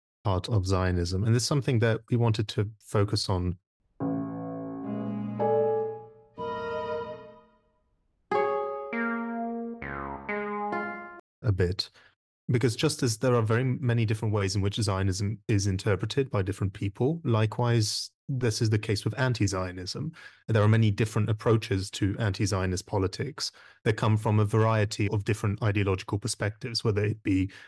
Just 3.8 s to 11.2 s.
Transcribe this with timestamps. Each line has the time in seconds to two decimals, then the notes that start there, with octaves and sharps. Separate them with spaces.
4.00 A1
4.80 A#1 G#3
5.39 A4 D5 G#5
6.38 B1 F2 A2 A3 A#4 D#5 B5
8.31 G#4 C#5
8.93 A#3
9.82 C#2
10.29 G#3
10.72 F4